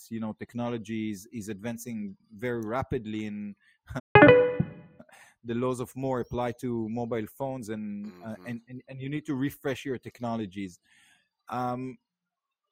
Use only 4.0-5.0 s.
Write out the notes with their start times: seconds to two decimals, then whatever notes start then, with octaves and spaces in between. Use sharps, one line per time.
4.15 G#4
4.22 D4
4.28 B4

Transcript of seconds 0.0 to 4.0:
you know technology is, is advancing very rapidly and